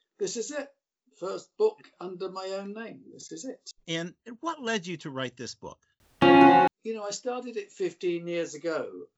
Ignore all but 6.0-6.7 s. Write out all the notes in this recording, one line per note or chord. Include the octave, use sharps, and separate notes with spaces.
F3 C#4
F#4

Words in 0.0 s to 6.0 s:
this is it first book under my own name. This is it. And what led you to write this book?